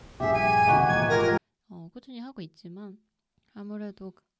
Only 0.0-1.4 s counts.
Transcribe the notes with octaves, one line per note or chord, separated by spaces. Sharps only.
A#1 G2 G4 G#4 E5
G#5
C#2 C3 D#3 G#3 A#3 F#4
A#2 E3 G#6
G#2 F4 G4 A#4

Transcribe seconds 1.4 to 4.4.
어, 꾸준히 하고 있지만 아무래도 그